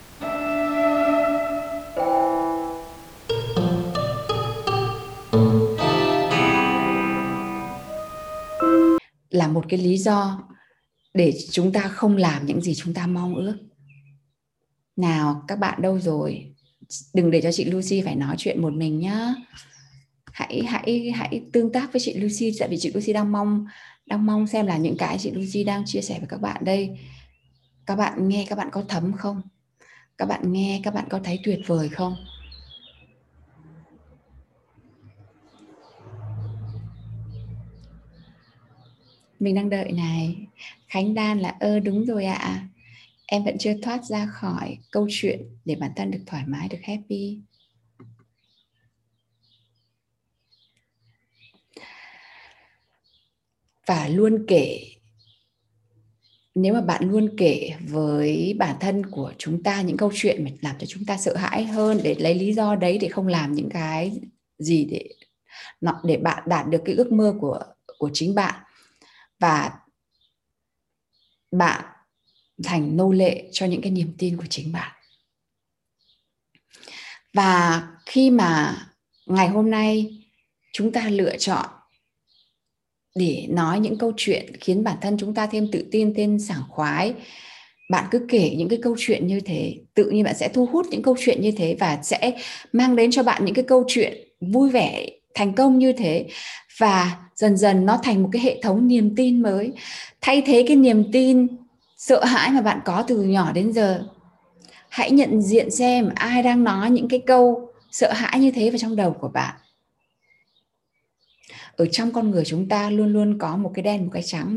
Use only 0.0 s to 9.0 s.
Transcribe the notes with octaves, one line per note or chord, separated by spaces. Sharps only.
D4 E5
E3 C5 G5
A#4
F3
D5
G#4
G4
A2
C3 F3 D#4 E5 A5
C2 C3 E3 G3 B3 G#4 F#5
D#5
E4 C5 E6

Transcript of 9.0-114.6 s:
là một cái lý do để chúng ta không làm những gì chúng ta mong ước. Nào, các bạn đâu rồi? Đừng để cho chị Lucy phải nói chuyện một mình nhá hãy hãy hãy tương tác với chị Lucy, tại vì chị Lucy đang mong đang mong xem là những cái chị Lucy đang chia sẻ với các bạn đây. Các bạn nghe các bạn có thấm không? Các bạn nghe, các bạn có thấy tuyệt vời không? Mình đang đợi này. Khánh đan là, ơ, đúng rồi ạ. À. em vẫn chưa thoát ra khỏi câu chuyện để bản thân được thoải mái, được happy. Và luôn kể, nếu mà bạn luôn kể với bản thân của chúng ta những câu chuyện mà làm cho chúng ta sợ hãi hơn, để lấy lý do đấy để không làm những cái gì để để bạn đạt được cái ước mơ của của chính bạn. Và bạn thành nô lệ cho những cái niềm tin của chính bạn. Và khi mà ngày hôm nay chúng ta lựa chọn để nói những câu chuyện khiến bản thân chúng ta thêm tự tin, thêm sảng khoái. Bạn cứ kể những cái câu chuyện như thế, tự nhiên bạn sẽ thu hút những câu chuyện như thế và sẽ mang đến cho bạn những cái câu chuyện vui vẻ, thành công như thế. Và dần dần nó thành một cái hệ thống niềm tin mới. Thay thế cái niềm tin, sợ hãi mà bạn có từ nhỏ đến giờ, hãy nhận diện xem ai đang nói những cái câu sợ hãi như thế vào trong đầu của bạn ở trong con người chúng ta luôn luôn có một cái đen, một cái trắng